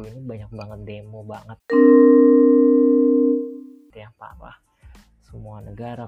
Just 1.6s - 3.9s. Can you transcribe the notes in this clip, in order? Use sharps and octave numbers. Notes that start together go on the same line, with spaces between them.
C4 D4 A#4